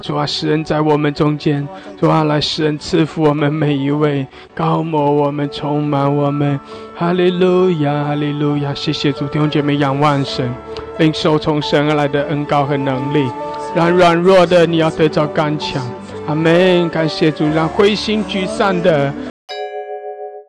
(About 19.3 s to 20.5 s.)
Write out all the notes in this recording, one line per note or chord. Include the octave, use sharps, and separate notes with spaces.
G#4 C5 D5 F#5